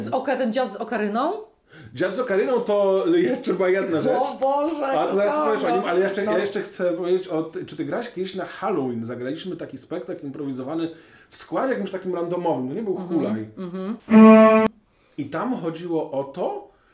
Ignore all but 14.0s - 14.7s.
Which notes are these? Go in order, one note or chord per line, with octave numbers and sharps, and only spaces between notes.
A3